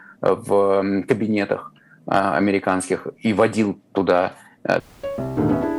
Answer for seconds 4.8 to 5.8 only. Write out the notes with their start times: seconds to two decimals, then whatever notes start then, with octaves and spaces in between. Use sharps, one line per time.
5.03 C#5
5.18 C2
5.37 A#1 D#2 G#2 D3 D#3 A3
5.49 B3 C#4 E5
5.61 D4 E4 G#4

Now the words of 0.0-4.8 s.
в кабинетах а, американских и водил туда, э,